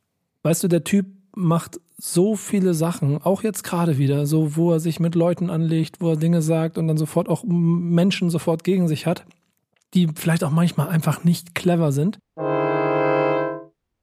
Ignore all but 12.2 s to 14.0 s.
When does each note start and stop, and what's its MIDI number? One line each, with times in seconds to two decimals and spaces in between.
12.40 13.65 50
12.40 13.65 51
12.40 13.65 64
12.40 13.65 68
12.40 13.65 72